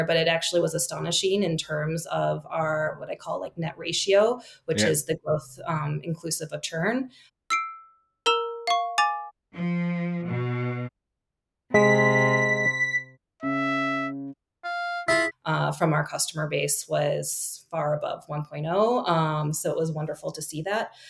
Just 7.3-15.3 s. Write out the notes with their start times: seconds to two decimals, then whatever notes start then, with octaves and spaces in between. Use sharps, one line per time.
7.50 E6 C7 D7
8.26 A#4 A#5 E6 E7
8.67 F5 C#6
8.98 G#5 D6 A6 F7
9.55 F3
10.26 B2
11.74 C3 G#3 B6
13.43 C#3 E5
14.64 F5
15.08 E4 F4 G#4 E5 B5 B6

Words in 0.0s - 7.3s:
But it actually was astonishing in terms of our what I call like net ratio, which is the growth um, inclusive of churn.